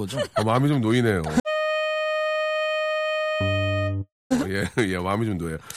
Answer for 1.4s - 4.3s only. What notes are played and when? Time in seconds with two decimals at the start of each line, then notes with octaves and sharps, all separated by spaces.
1.46 D#5
3.40 G2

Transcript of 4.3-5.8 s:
예, 예, 마음이 좀 놓여요.